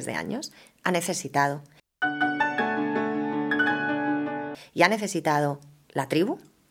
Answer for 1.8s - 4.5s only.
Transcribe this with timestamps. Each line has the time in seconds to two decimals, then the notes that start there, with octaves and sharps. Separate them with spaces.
2.02 D3 F#5 F#6
2.21 D3 F#5 F#6
2.39 D4 A5 A6
2.58 A3 G#5 G#6
2.77 D3
2.95 A3
3.15 D3
3.32 D3
3.51 D3 G#6
3.59 F#6
3.66 D3 G#5 G#6
3.89 D4
4.07 D3
4.26 D4